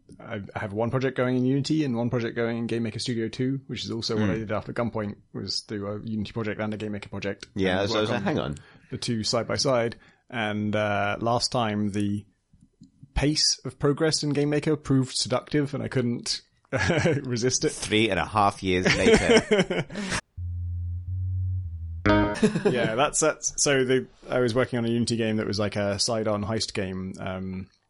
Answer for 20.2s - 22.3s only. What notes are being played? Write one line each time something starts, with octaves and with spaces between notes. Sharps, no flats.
F2
F#2
E2
A1 G#2 D#4